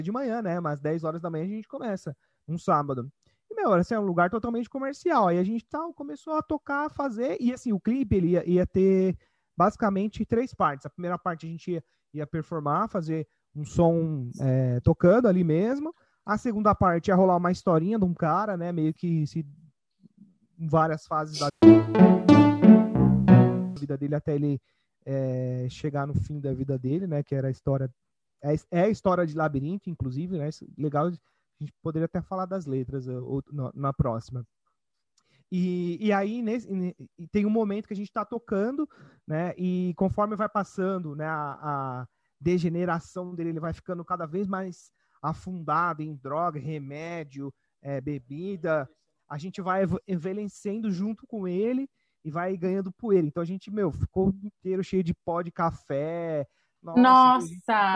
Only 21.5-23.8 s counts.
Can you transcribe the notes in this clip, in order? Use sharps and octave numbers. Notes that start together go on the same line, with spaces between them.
A2 E4
F#3 A3
A2 D4
F#3 A3
C2
B2 F#3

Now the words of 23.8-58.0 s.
vida dele até ele é, chegar no fim da vida dele, né? Que era a história. É, é a história de labirinto, inclusive, né? Legal, a gente poderia até falar das letras eh, ou, na, na próxima. E, e aí nesse, tem um momento que a gente está tocando, né? E conforme vai passando, né? A, a degeneração dele, ele vai ficando cada vez mais afundado em droga, remédio, é, bebida. A gente vai envelhecendo junto com ele e vai ganhando poeira. Então a gente, meu, ficou inteiro cheio de pó de café. Nossa!